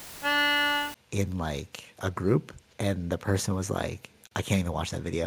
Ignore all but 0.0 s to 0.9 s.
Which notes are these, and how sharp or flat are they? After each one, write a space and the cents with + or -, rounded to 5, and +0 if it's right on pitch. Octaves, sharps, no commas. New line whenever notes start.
D4 -15